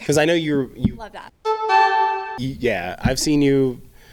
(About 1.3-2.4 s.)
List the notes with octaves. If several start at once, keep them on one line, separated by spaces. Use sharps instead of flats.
A4
G4 A5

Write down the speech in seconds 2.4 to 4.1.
you- yeah, I've seen you.